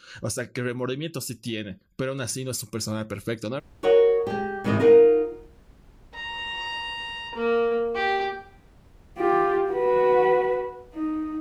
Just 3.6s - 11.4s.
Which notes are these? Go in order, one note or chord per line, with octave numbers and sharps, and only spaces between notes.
F#4 A#4 C#5 D#5 F#5
G#3 G4
G#2 C3 E3 G#3 D#5
D#4 F4 A#4 F5 F#5
A#5
A#3
G4
F4 G4
F#4 B4
D#4